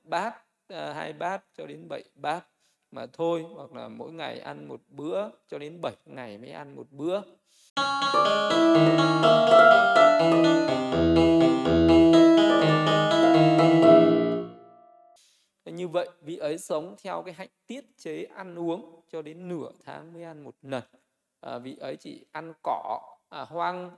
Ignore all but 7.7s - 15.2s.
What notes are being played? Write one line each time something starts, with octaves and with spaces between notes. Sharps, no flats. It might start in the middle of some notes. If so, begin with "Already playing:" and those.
C#4
C#4
D5
G#3
E4 E5
D#3
D#5
C#4
A#3 E5
A#3 E5
F5
G3
D4 E5
E3
D#5
D4
C3
E2
E3
C3
E2
E3
E4 D#5
G#3
D5
D#3 D#5
D5
G#3 D#5
E4
F5
D#3
E3 E5
A#1 E5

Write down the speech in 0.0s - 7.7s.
bát à, hai bát cho đến bảy bát mà thôi hoặc là mỗi ngày ăn một bữa cho đến bảy ngày mới ăn một bữa